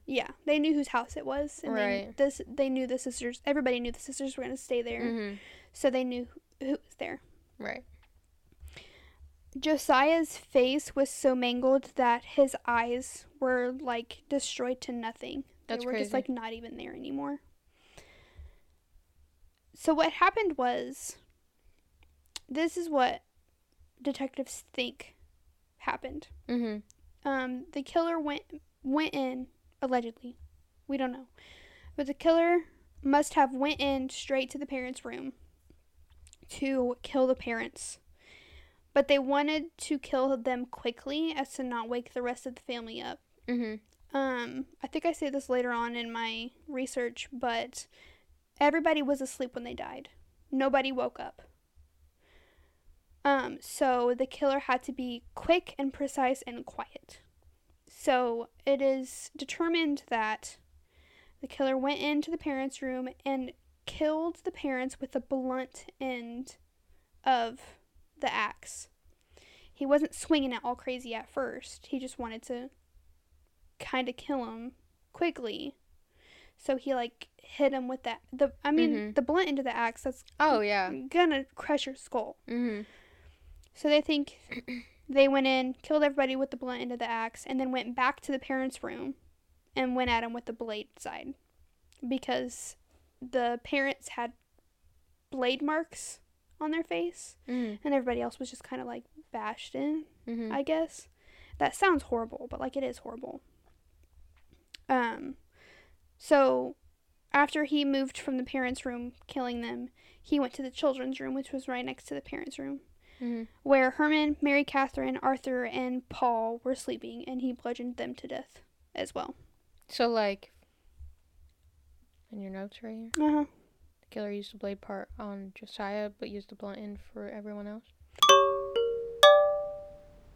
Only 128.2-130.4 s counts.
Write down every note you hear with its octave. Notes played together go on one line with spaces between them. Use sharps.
D6
G4 C#5 C#6
A#4
D5 G5 D6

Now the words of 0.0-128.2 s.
Yeah, they knew whose house it was, and Right. they, this they knew the sisters. Everybody knew the sisters were going to stay there, Mm-hmm. so they knew who, who was there. Right. Josiah's face was so mangled that his eyes were like destroyed to nothing. That's they were just like not even there anymore. So what happened was this is what detectives think happened. Mm-hmm. Um, the killer went went in allegedly. We don't know, but the killer must have went in straight to the parents' room to kill the parents. But they wanted to kill them quickly as to not wake the rest of the family up. Mm-hmm. Um, I think I say this later on in my research, but everybody was asleep when they died. Nobody woke up. Um, so the killer had to be quick and precise and quiet. So it is determined that the killer went into the parents' room and killed the parents with the blunt end of the axe. He wasn't swinging it all crazy at first. He just wanted to kind of kill him quickly. So he like hit him with that. The I mean Mhm. the blunt end of the axe that's Oh, yeah. gonna crush your skull. Mm-hmm. So they think they went in, killed everybody with the blunt end of the axe, and then went back to the parents' room and went at him with the blade side because the parents had blade marks on their face Mm-hmm. and everybody else was just kind of like bashed in. Mm-hmm. I guess. That sounds horrible, but like it is horrible. Um so after he moved from the parents' room killing them, he went to the children's room, which was right next to the parents' room, mm-hmm. where Herman, Mary Catherine, Arthur, and Paul were sleeping, and he bludgeoned them to death as well. So, like, in your notes right here, Uh-huh. the killer used the blade part on Josiah, but used the blunt end for everyone else.